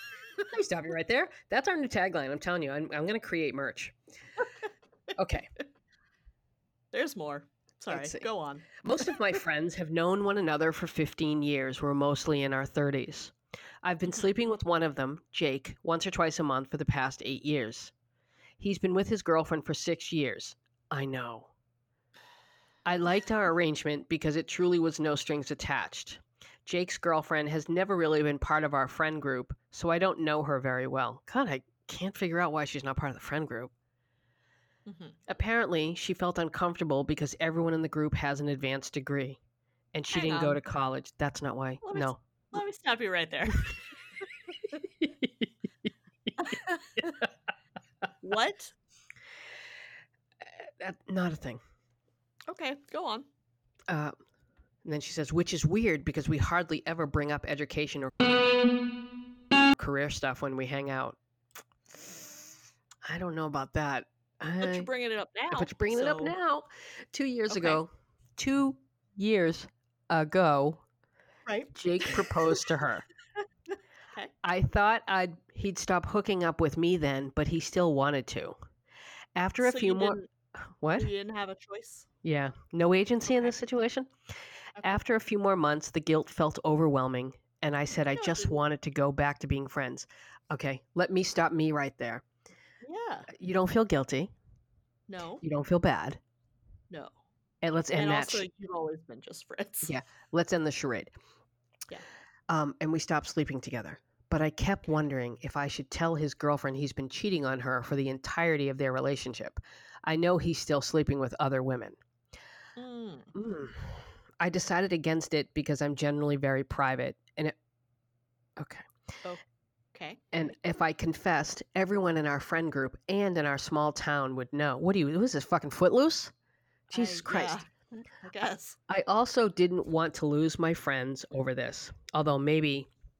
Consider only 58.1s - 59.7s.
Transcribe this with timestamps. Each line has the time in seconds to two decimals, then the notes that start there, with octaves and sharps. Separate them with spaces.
58.20 B3
59.52 C#4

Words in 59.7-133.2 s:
career stuff when we hang out. I don't know about that. But you're bringing it up now. but you're bringing it up now. Two years Okay. ago, two years ago, Right. Jake proposed to her. Okay. I thought I'd he'd stop hooking up with me then, but he still wanted to. After a So few more what? You didn't have a choice? Yeah, no agency in this situation. After a few more months, the guilt felt overwhelming, and I said I just wanted to go back to being friends. Okay, let me stop me right there. Yeah. You don't feel guilty. No. You don't feel bad. No. And let's end and that. also, sh- you've always been just friends. Yeah. let's end the charade. Yeah. Um, and we stopped sleeping together. But I kept wondering if I should tell his girlfriend he's been cheating on her for the entirety of their relationship. I know he's still sleeping with other women. Mm. Mm. I decided against it because I'm generally very private. And it. Okay. Okay. And if I confessed, everyone in our friend group and in our small town would know. What do you. Who is this fucking footloose? Jesus I- Christ. yeah, I guess. I also didn't want to lose my friends over this, although maybe